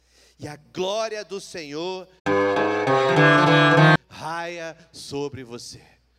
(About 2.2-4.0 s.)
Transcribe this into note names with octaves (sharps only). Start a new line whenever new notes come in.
G2
G#2
C3
F3
D3 E3
F3
D3 E3
E3
D#3 F3